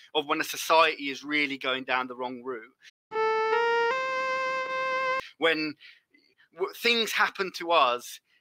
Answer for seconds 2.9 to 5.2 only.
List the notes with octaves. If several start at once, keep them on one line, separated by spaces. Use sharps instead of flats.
A4
A#4
C5
C5